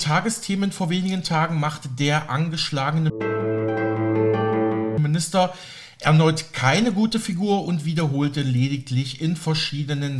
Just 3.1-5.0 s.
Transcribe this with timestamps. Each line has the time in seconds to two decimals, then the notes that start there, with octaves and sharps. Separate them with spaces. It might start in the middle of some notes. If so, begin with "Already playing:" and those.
Already playing: A2
3.20 A3 C5 E5
3.40 A2
3.58 A2
3.68 G5
3.77 A2 C5 E5
3.96 A2
4.15 A3
4.33 A3 D5 G5
4.53 A2
4.71 A2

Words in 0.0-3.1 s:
Tagesthemen vor wenigen Tagen machte der angeschlagene